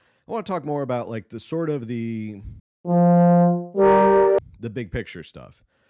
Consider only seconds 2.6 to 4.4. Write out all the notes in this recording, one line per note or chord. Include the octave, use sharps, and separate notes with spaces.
F3
G3 G4 A#4 D5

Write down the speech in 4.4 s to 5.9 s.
the big picture stuff.